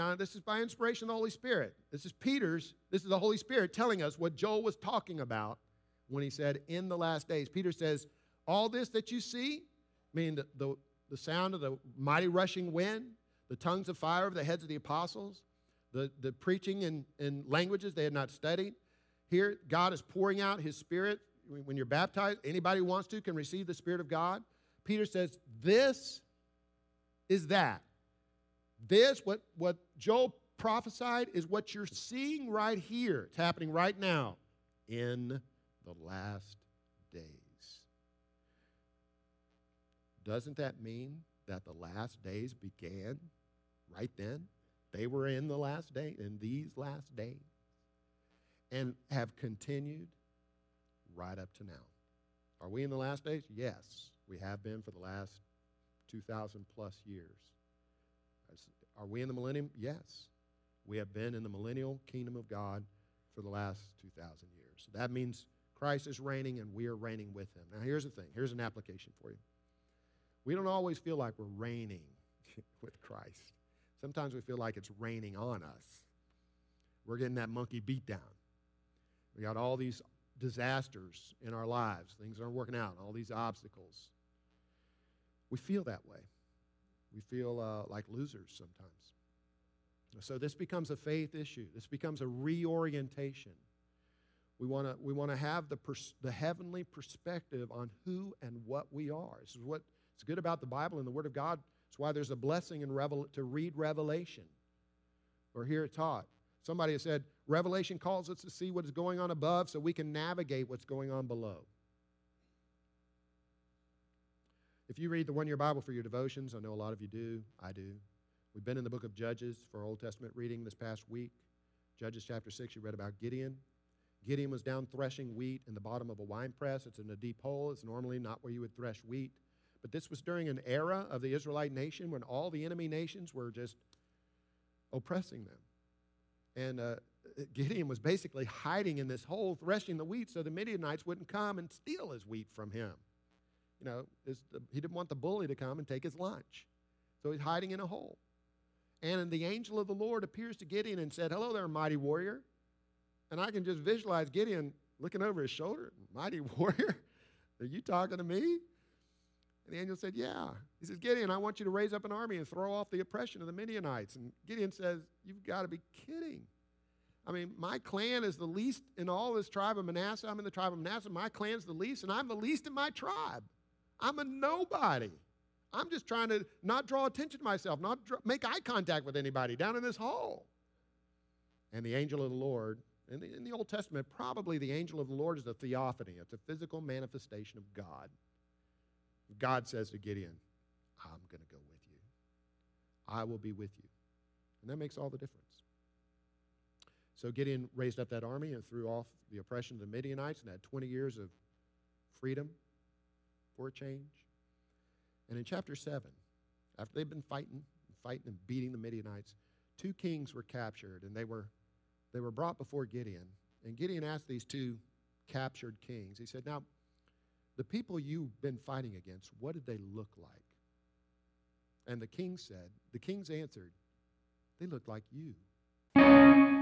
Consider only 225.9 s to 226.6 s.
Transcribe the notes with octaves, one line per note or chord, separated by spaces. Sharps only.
C#4 C#5 D#5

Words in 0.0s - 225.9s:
Now, this is by inspiration of the Holy Spirit. This is Peter's, this is the Holy Spirit telling us what Joel was talking about when he said, in the last days. Peter says, all this that you see, meaning the, the, the sound of the mighty rushing wind, the tongues of fire over the heads of the apostles, the, the preaching in, in languages they had not studied. Here, God is pouring out his spirit. When you're baptized, anybody who wants to can receive the Spirit of God. Peter says, This is that. This, what, what Joel prophesied, is what you're seeing right here. It's happening right now in the last days. Doesn't that mean that the last days began right then? They were in the last day, in these last days, and have continued right up to now. Are we in the last days? Yes, we have been for the last 2,000 plus years. Are we in the millennium? Yes. We have been in the millennial kingdom of God for the last 2,000 years. So that means Christ is reigning and we are reigning with him. Now, here's the thing here's an application for you. We don't always feel like we're reigning with Christ. Sometimes we feel like it's raining on us. We're getting that monkey beat down. We got all these disasters in our lives, things aren't working out, all these obstacles. We feel that way. We feel uh, like losers sometimes. So this becomes a faith issue. This becomes a reorientation. We want to we want to have the pers- the heavenly perspective on who and what we are. This is what it's good about the Bible and the Word of God. It's why there's a blessing in Revel- to read Revelation or hear it taught. Somebody has said Revelation calls us to see what is going on above so we can navigate what's going on below. If you read the one year Bible for your devotions, I know a lot of you do, I do. We've been in the book of Judges for Old Testament reading this past week. Judges chapter 6, you read about Gideon. Gideon was down threshing wheat in the bottom of a wine press. It's in a deep hole. It's normally not where you would thresh wheat. But this was during an era of the Israelite nation when all the enemy nations were just oppressing them. And uh, Gideon was basically hiding in this hole, threshing the wheat so the Midianites wouldn't come and steal his wheat from him you know, he didn't want the bully to come and take his lunch. So he's hiding in a hole. And the angel of the Lord appears to Gideon and said, Hello there, mighty warrior. And I can just visualize Gideon looking over his shoulder, Mighty warrior, are you talking to me? And the angel said, Yeah. He says, Gideon, I want you to raise up an army and throw off the oppression of the Midianites. And Gideon says, You've got to be kidding. I mean, my clan is the least in all this tribe of Manasseh. I'm in the tribe of Manasseh. My clan's the least, and I'm the least in my tribe. I'm a nobody. I'm just trying to not draw attention to myself, not draw, make eye contact with anybody down in this hall. And the angel of the Lord, in the, in the Old Testament, probably the angel of the Lord is a theophany, it's a physical manifestation of God. God says to Gideon, I'm going to go with you. I will be with you. And that makes all the difference. So Gideon raised up that army and threw off the oppression of the Midianites and had 20 years of freedom for a change. And in chapter 7, after they've been fighting, fighting and beating the Midianites, two kings were captured and they were, they were brought before Gideon. And Gideon asked these two captured kings, he said, Now, the people you've been fighting against, what did they look like? And the king said, The kings answered, They looked like you.